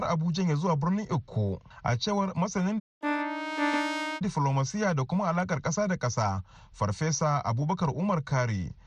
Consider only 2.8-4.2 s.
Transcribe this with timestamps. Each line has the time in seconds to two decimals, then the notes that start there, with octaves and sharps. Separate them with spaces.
3.03 D4 D#4
3.58 D4